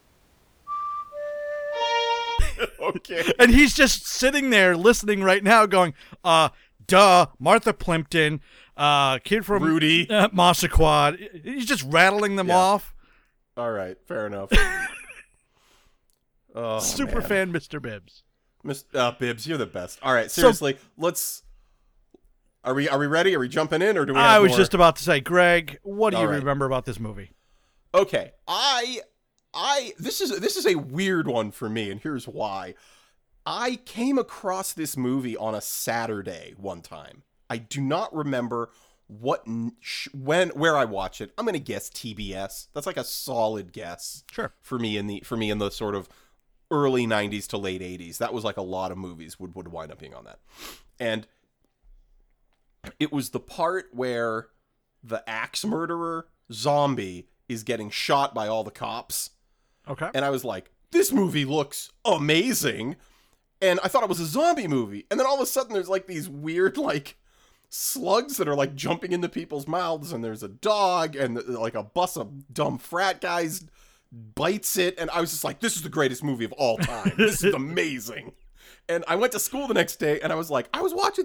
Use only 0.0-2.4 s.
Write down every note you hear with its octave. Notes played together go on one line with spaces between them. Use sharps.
D6
D5
A#4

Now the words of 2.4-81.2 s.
okay. and he's just sitting there listening right now, going, "Uh, duh, Martha Plimpton, uh, kid from Rudy. uh, Monster Quad." He's just rattling them Yeah. off. All right, fair enough. oh, Super man. fan, Mr. Bibbs. Miss uh, Bibbs, you're the best. All right, seriously, let's. Are we are we ready? Are we jumping in, or do we? Have I was more? just about to say, Greg, what do you All right. remember about this movie? okay. I I this is this is a weird one for me, and here's why. I came across this movie on a Saturday one time. I do not remember what when where I watch it. I'm gonna guess TBS. That's like a solid guess. Sure. For me in the for me in the sort of early 90s to late 80s. That was like a lot of movies would would wind up being on that. And it was the part where the axe murderer zombie is getting shot by all the cops Okay. and I was like, this movie looks amazing. And I thought it was a zombie movie. And then all of a sudden there's like these weird like slugs that are like jumping into people's mouths and there's a dog and like a bus of dumb frat guys bites it and I was just like this is the greatest movie of all time. this is amazing. And I went to school the next day and I was like, I was watching